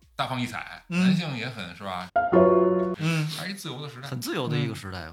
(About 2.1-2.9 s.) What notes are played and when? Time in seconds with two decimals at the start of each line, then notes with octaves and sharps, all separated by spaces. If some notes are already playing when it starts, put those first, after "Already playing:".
2.16 F5
2.32 F#3 F4 B4 C#5 E5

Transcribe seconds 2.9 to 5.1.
这嗯还是自由的时代。很自由的一个时代。